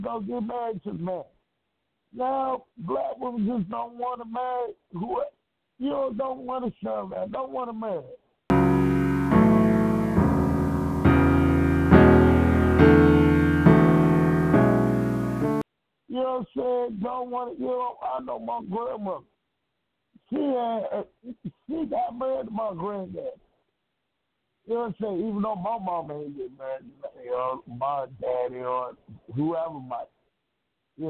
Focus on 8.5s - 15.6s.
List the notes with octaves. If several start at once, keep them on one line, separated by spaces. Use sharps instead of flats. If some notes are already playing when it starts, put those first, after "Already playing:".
Already playing: C#2 C#3 F#3
B1 A2 E3 A3 E4
E1 D2 C#3
E1 E2 C#3
E1 E2 B2 G#3 C#4
E2 D3 A3
E1 E2 D3 A3
B1 B2 G#3 C#4 E4
D3 A3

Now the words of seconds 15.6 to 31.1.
You know what I'm saying? Don't want to, you know, I know my grandmother. She had, she got married to my granddad. You know what I'm saying? Even though my mom ain't get married, you know, my daddy or whoever might, you